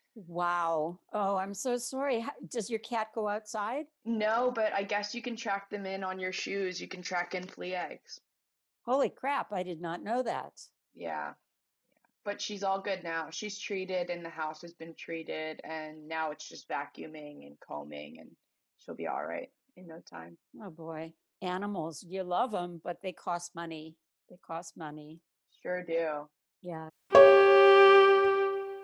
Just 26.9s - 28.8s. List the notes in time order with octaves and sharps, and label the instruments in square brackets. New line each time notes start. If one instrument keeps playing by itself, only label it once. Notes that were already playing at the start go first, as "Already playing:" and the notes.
[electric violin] G4 [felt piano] C#5